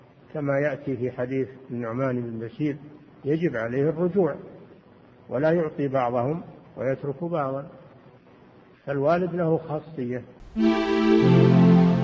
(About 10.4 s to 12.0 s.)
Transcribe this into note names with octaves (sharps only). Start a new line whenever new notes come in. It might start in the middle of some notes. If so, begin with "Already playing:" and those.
A3 E4 G4
C3 F3 A3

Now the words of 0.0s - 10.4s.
كما يأتي في حديث النعمان بن بشير يجب عليه الرجوع ولا يعطي بعضهم ويترك بعضا. فالوالد له خاصية.